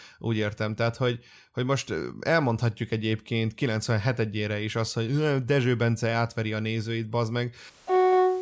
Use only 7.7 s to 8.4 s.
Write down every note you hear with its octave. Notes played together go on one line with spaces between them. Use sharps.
F#4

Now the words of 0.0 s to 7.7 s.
Úgy értem. Tehát, hogy, hogy most elmondhatjuk egyébként 97-ére is azt, hogy Dezső Bence átveri a nézőit, bazd meg.